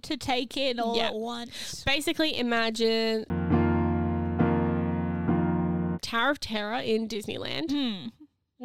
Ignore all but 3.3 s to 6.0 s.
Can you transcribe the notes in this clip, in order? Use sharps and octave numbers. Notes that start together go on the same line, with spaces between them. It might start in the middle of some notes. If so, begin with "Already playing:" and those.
Already playing: F2 D#3 A#3 F4
F2 D#3 A#3 F4
F2 D#3 A#3 F4
F2 D#3 A#3 F4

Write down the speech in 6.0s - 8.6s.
Tower of Terror in Disneyland. Hmm.